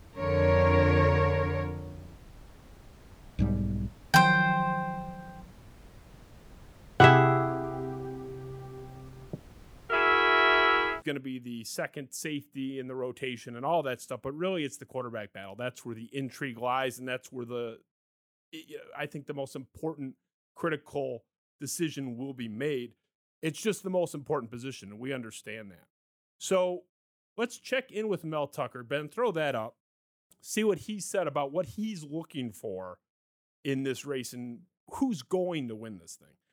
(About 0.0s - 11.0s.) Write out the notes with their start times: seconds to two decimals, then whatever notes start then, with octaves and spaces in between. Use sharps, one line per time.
0.18 F2 D3 A#4 C#5
3.39 B1 G#2 G3
4.14 D#3 F3 F#3 C5 G5
7.00 C3 E4 G4 G#4 E5 F#5
9.90 E4 F#4 G#4 A#4 E5